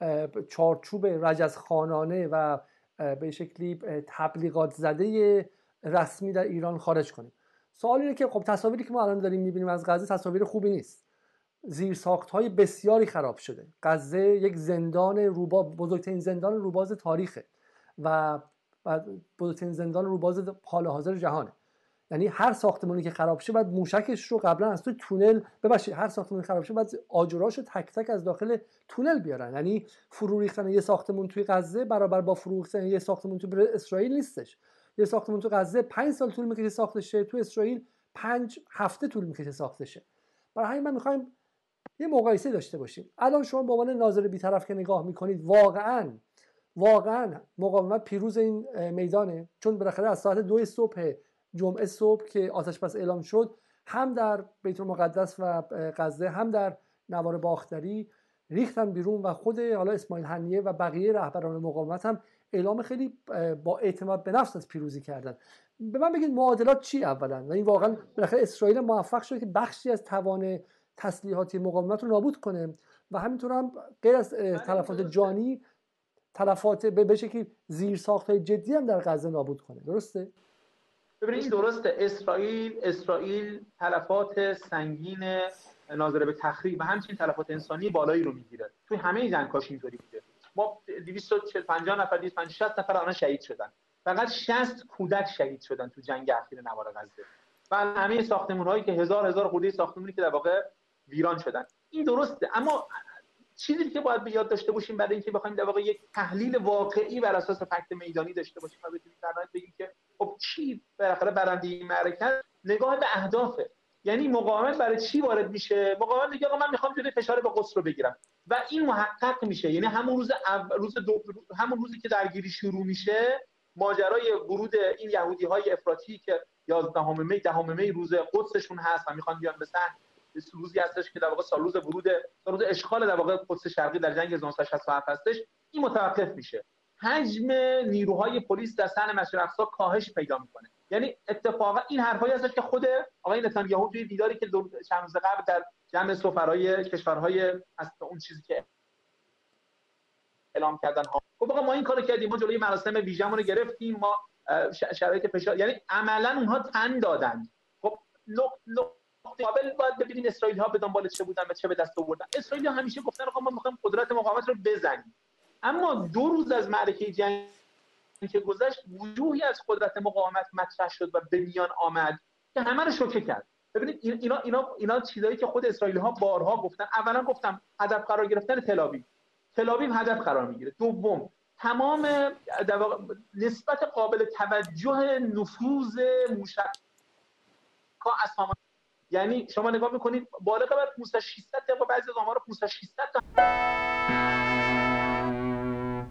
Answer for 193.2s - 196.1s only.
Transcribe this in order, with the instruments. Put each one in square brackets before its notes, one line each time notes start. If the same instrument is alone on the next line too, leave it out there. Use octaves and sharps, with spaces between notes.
[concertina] B3 E4 E5 [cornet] A4 [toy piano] C#5 F#5
[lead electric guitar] B2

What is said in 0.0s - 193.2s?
چارچوب رجزخانانه و به شکلی تبلیغات زده رسمی در ایران خارج کنیم. سوال اینه که خب تصاویری که ما الان داریم می‌بینیم از غزه تصاویر خوبی نیست. زیر ساخت های بسیاری خراب شده. غزه یک زندان روبا بزرگترین زندان روباز تاریخه و بزرگترین زندان روباز حال حاضر جهانه یعنی هر ساختمانی که خراب شه بعد موشکش رو قبلا از توی تونل ببخشید هر ساختمانی خراب شه بعد آجراش رو تک تک از داخل تونل بیارن. یعنی فرو ریختن یه ساختمون توی غزه برابر با فرو ریختن یه ساختمون توی اسرائیل نیستش. یه ساختمون تو غزه 5 سال طول می‌کشه ساختشه تو اسرائیل 5 هفته طول می‌کشه ساختشه. برای همین من می‌خوایم یه مقایسه داشته باشیم. الان شما به عنوان ناظر بیطرف که نگاه می‌کنید واقعا واقعا مقاومت پیروز این میدانه. چون بالاخره از ساعت دو صبح جمعه صبح که آتش بس اعلام شد هم در بیت المقدس و غزه هم در نوار باختری ریختن بیرون و خود حالا اسماعیل هنیه و بقیه رهبران مقاومت هم اعلام خیلی با اعتماد به نفس از پیروزی کردن. به من بگید معادلات چی اولا؟ و این واقعا بالاخره اسرائیل موفق شده که بخشی از توان تسلیحاتی مقاومت رو نابود کنه و همینطور هم غیر از تلفات جانی تلفات به شکلی زیر ساخت های جدی هم در غزه نابود کنه. درسته؟ ببینید درسته. اسرائیل اسرائیل تلفات سنگین ناظر به تخریب و همچنین تلفات انسانی بالایی رو می‌گیره. توی همه جنگاش اینطوری بوده ما 250 نفر 260 نفر الان شهید شدن. فقط 60 کودک شهید شدن تو جنگ اخیر نوار غزه. و همه ساختمون هایی که هزار هزار خورده ساختمونی که در واقع ویران شدن. این درسته. اما چیزی که باید به یاد داشته باشیم برای اینکه بخوایم در واقع یک تحلیل واقعی بر اساس فکت میدانی داشته باشیم و بتونیم در بگیم که خب چی بالاخره برنده این معرکت نگاه به اهدافه یعنی مقاومت برای چی وارد میشه؟ مقاومت میگه آقا من می‌خوام جلوی فشار به قدس رو بگیرم. و این محقق میشه. یعنی همون روز روز دو... همون روزی که درگیری شروع میشه ماجرای ورود این یهودی های افراطی که 11 می 10 می روز قدسشون هست و می‌خوان بیان به صحن. روزی هستش که در واقع سال روز ورود سال روز اشغال در واقع قدس شرقی در جنگ 1967 هستش. این متوقف میشه. حجم نیروهای پلیس در صحن مسجد کاهش پیدا می‌کنه. یعنی اتفاقا این حرفایی هستش که خود آقای نتانیاهو توی دیداری که چند روز قبل در جمع سفرای کشورهای از اون چیزی که اعلام کردن ها. خب ما این کارو کردیم ما جلوی مراسم ویژمون رو گرفتیم ما شرایط فشار یعنی عملا اونها تن دادن خب قابل باید ببینیم اسرائیل ها به دنبال چه بودن و چه به دست آوردن. اسرائیل ها همیشه گفتن آقا ما می‌خوایم قدرت مقاومت رو بزنیم. اما دو روز از معرکه جنگ که گذشت وجوهی از قدرت مقاومت مطرح شد و به میان آمد که همه رو شوکه کرد. ببینید اینا اینا اینا چیزایی که خود اسرائیل ها بارها گفتن. اولا گفتم هدف قرار گرفتن تل‌آویو تل‌آویو هدف قرار می‌گیره. دوم تمام نسبت قابل توجه نفوذ موشک از یعنی شما نگاه می‌کنید بالغ بر 500 600 تا بعضی از آمار 500 600 تا